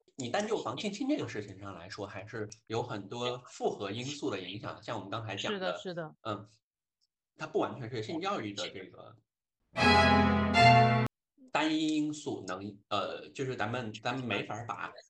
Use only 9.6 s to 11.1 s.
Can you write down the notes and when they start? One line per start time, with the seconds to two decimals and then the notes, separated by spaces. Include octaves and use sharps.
9.77 F2 C3 G#3 B3 E5 G#5
10.54 B2 A3 F5 A5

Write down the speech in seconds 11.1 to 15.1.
单一因素能，呃，就是咱们咱们没法把